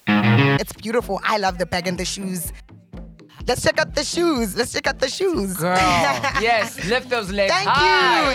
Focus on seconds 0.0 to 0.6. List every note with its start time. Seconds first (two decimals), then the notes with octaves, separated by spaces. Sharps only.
0.08 G#2
0.23 A#2
0.38 C#3